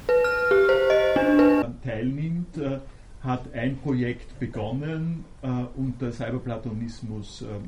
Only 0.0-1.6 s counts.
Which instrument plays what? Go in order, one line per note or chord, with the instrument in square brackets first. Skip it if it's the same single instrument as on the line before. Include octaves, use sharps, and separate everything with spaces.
[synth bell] B4
F6
G4
C5
D#5
D4
B4